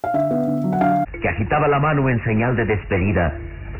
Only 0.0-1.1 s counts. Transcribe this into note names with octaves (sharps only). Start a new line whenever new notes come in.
F5
D3 E5
B3
D3
F#3
F#5
D3 F5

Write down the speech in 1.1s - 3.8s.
que agitaba la mano en señal de despedida.